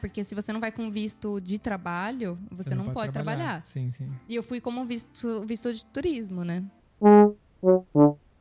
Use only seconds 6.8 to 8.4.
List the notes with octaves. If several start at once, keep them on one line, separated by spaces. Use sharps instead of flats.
G#3
F#3
D3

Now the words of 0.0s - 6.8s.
Porque se você não vai com visto de trabalho, você, não, pode, trabalhar. Sim, sim. E eu fui como visto, visto de turismo, né?